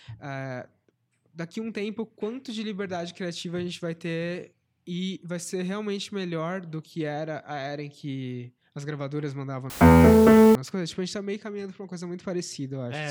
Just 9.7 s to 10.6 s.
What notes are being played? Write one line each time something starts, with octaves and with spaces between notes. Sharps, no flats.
E2
A3
A3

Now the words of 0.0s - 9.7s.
é, daqui a um tempo, quanto de liberdade criativa a gente vai ter e vai ser realmente melhor do que era a era em que as gravadoras mandavam